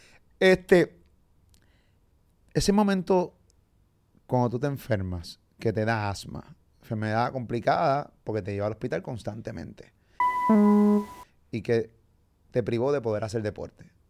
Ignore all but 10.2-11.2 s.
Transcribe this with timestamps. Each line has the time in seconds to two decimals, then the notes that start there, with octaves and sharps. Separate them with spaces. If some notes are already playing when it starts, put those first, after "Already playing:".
Already playing: B5
10.49 A3
10.55 G#3